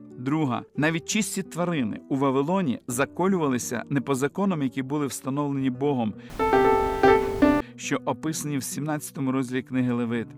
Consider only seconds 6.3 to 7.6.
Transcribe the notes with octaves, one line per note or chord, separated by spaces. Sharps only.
A4
G4
A4
G4
A4
D4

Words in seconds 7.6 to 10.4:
що описані в 17 розділі книги Левит.